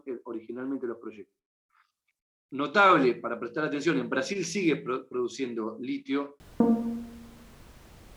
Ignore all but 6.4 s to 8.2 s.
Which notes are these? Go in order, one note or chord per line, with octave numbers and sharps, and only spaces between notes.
A#3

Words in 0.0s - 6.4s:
eh, originalmente los proyectos. Notable, para prestar atención, en Brasil sigue produciendo litio